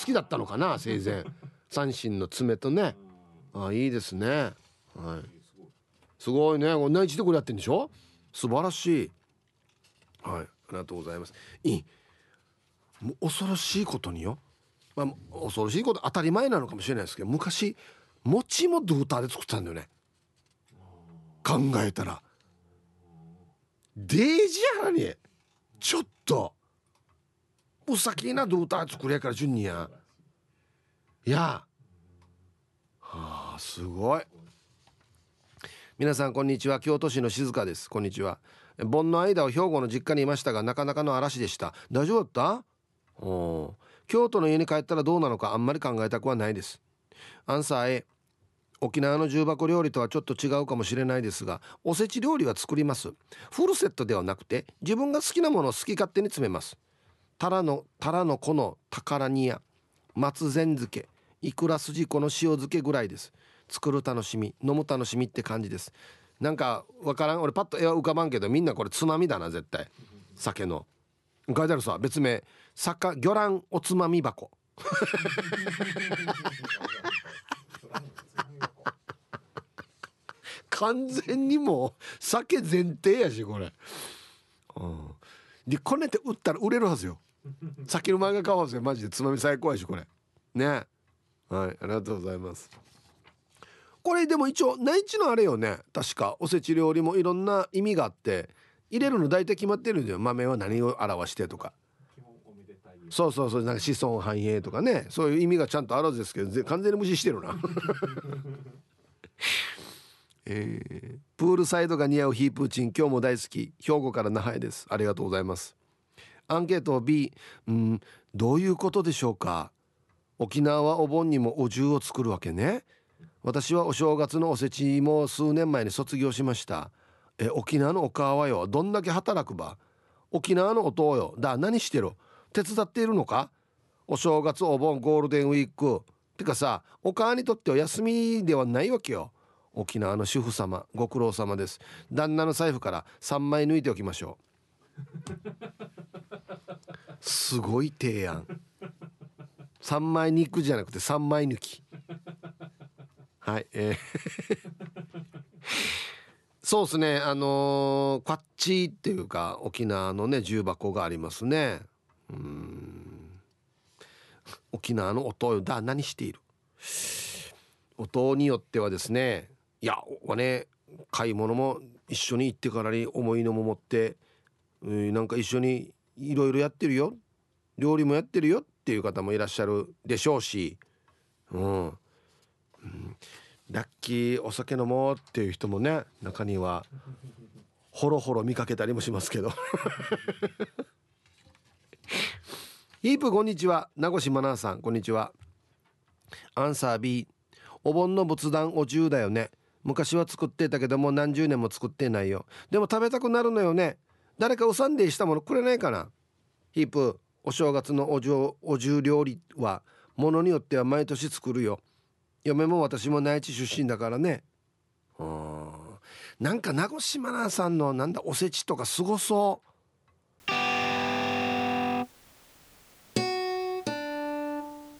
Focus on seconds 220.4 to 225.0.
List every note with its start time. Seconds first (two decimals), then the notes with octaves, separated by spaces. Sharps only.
220.49 B3 G4
223.16 F#4
223.87 D4